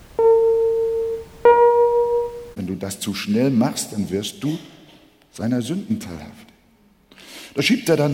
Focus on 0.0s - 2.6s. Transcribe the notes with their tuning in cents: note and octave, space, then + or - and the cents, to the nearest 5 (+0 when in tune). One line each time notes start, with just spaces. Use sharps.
A#4 -45
A#4 +35